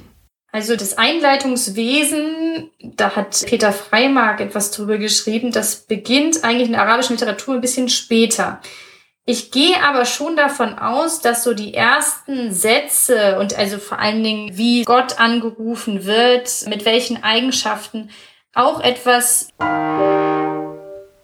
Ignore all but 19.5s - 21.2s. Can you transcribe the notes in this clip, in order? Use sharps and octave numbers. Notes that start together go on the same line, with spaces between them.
D#3 F5 B5 F6
G4 D5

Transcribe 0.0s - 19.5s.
Also das Einleitungswesen, da hat Peter Freimark etwas drüber geschrieben, das beginnt eigentlich in der arabischen Literatur ein bisschen später. Ich gehe aber schon davon aus, dass so die ersten Sätze und also vor allen Dingen, wie Gott angerufen wird, mit welchen Eigenschaften, auch etwas